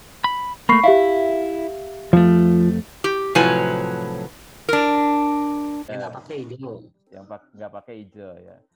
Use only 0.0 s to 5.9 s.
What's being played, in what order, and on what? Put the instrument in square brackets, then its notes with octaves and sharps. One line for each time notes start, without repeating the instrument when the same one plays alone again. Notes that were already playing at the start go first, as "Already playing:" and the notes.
[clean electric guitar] B5
[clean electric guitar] A3 A#3 [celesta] B5 C#6 C7
[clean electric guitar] E4 [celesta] G4 E5 F5
[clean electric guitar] F2 A3 [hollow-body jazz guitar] F3
[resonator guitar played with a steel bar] G4
A2 C3 F3 F#3 B4 G#5
D4 A#4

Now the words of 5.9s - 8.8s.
Yang nggak pakai hijau. Yang nggak pakai hijau ya.